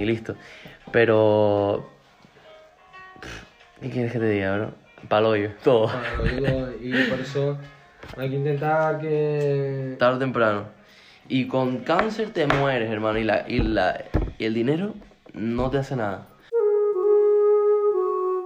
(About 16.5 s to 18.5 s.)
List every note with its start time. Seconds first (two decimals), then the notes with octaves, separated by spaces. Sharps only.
16.52 A#4
16.60 G#4
16.94 F#4
17.03 G#4
17.93 F#4